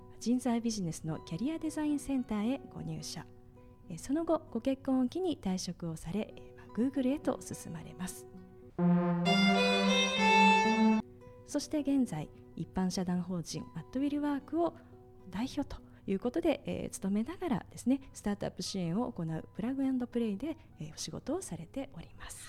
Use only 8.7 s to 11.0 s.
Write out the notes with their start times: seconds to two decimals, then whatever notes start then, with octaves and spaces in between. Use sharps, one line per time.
8.79 F3
9.25 G3 F5
9.56 B4
9.87 C5
10.18 G3 A4
10.65 A3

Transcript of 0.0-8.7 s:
人材ビジネスのキャリアデザインセンターへご入社。えその後ご結婚を機に退職をされえ Google へと進まれます。